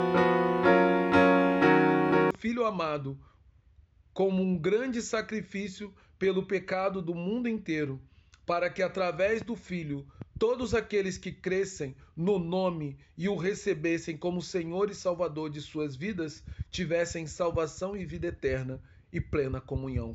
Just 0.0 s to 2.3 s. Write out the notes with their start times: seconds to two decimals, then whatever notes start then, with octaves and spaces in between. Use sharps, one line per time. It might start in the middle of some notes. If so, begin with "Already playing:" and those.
Already playing: F3 B3 F#4
0.14 F3 B3 F#4
0.63 F#3 C#4 F4 A#4
1.12 F#3 C#4 F4 A#4
1.61 D#3 F#3 C#4 F#4 A#4
2.10 D#3 F#3 C#4 F#4 A#4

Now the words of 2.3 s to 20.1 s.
filho amado como um grande sacrifício pelo pecado do mundo inteiro, para que através do filho todos aqueles que crescem no nome e o recebessem como Senhor e Salvador de suas vidas tivessem salvação e vida eterna e plena comunhão